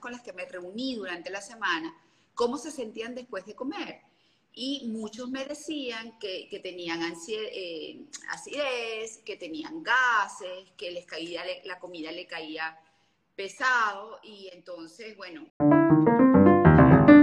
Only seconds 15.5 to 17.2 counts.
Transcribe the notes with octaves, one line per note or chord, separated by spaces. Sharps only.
D3
E4
D#3
A#3
C4
G2
F4
D#2
C2
G#1
D4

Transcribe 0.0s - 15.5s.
con las que me reuní durante la semana cómo se sentían después de comer y muchos me decían que, tenían eh, acidez, que tenían gases, que les caía, la comida le caía pesado y entonces, bueno,